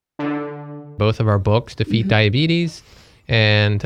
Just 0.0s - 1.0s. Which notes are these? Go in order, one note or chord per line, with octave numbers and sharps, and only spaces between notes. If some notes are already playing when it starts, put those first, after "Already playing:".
D3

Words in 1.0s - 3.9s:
both of our books, Defeat Mm-hmm. Diabetes and